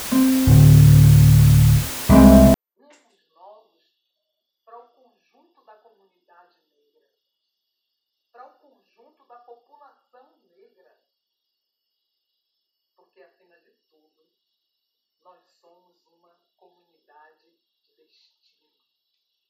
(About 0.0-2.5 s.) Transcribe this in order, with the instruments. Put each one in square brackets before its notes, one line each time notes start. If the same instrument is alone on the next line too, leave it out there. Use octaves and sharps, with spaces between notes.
[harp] C4
[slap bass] D1
[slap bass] C2 [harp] E3 G#3 C4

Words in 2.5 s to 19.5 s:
rumos novos para o conjunto da comunidade negra, para o conjunto da população negra. Porque, acima de tudo, nós somos uma comunidade de destino.